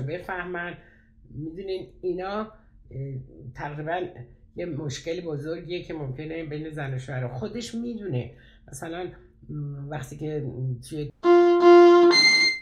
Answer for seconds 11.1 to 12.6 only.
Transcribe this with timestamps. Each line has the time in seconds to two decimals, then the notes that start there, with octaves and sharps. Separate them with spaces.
11.24 F4
11.61 F4
12.12 C7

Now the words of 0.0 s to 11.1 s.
بفهمن. می‌دونین اینا تقریبا یه مشکل بزرگیه که ممکنه بین زن و شوهر. خودش می‌دونه. مثلا وقتی که توی